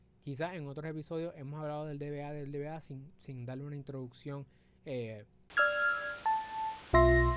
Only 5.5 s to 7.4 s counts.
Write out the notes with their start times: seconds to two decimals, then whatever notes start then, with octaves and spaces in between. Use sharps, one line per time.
5.57 D5 E6 F6 G#6
6.26 A5
6.93 B1 B2 F4 E5 C6 A#6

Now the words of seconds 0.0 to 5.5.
quizás en otros episodios, hemos hablado del DBA, del DBA sin, sin darle una introducción eh,